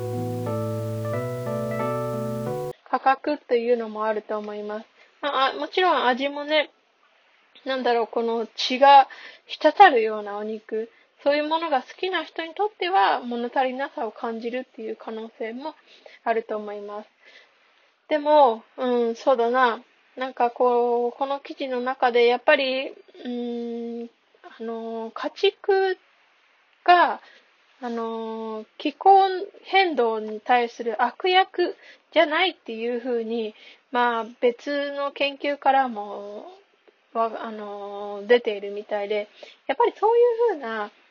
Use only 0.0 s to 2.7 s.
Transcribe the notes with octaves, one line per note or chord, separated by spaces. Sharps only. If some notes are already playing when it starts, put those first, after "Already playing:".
Already playing: A2 F#4 B4
E3 B3
A2 A4 D5
A3
D5
B2 B4 E5
A3 A4 D5
E5
B2 A4 D5
A3
D3 F#4 B4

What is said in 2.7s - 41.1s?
価格っていうのもあると思います。まあ、もちろん味もね、なんだろう、この血が滴るようなお肉、そういうものが好きな人にとっては物足りなさを感じるっていう可能性もあると思います。でも、うん、そうだな。なんかこう、この記事の中でやっぱり、うん、あの、家畜が、あの、気候変動に対する悪役じゃないっていうふうに、まあ別の研究からも、あの、出ているみたいで、やっぱりそういうふうな